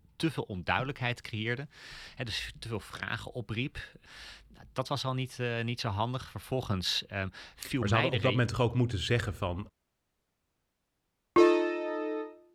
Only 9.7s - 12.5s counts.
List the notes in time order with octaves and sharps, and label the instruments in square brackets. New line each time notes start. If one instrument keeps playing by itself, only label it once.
[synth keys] D#4 A4 D#5 [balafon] F4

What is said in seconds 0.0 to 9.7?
te veel onduidelijkheid creëerde. Hè, dus te veel vragen opriep. Dat was al niet, eh, niet zo handig. Vervolgens ehm viel Maar mij op dat moment toch ook moeten zeggen van...